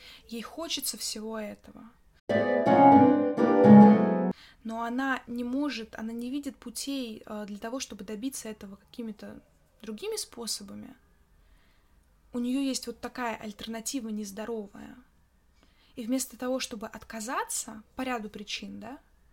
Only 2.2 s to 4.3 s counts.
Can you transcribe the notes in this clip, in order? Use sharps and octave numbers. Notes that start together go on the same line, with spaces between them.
B3 G#4 C5 D5 E5
C3 F3 C#4 C#5 D#5 F#5
C4 D4 B4
A#3 D4 E4 G4 A4 B4
C#3 G#3 C#4 A4
F#3 B3 G#4 A4 C5 E5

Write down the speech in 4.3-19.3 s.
но она не может, она не видит путей э, для того, чтобы добиться этого какими-то другими способами. У нее есть вот такая альтернатива нездоровая. И вместо того, чтобы отказаться по ряду причин, да,